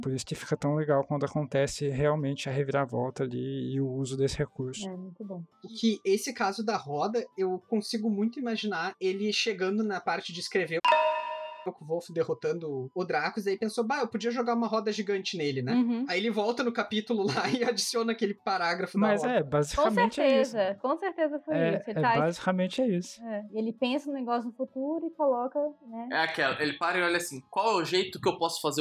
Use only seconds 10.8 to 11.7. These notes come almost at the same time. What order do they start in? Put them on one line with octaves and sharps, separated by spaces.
B5 A#5 D#5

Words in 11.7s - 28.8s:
o Wolf derrotando o Dracos, e aí pensou, bah, eu podia jogar uma roda gigante nele, né? Uhum. Aí ele volta no capítulo lá e adiciona aquele parágrafo Mas da roda. é, Com basicamente é isso. certeza, com certeza foi É, isso. Ele, é tá- basicamente é isso. é, ele pensa no negócio no futuro e coloca, né? É aquela, ele para e olha assim, qual é o jeito que eu posso fazer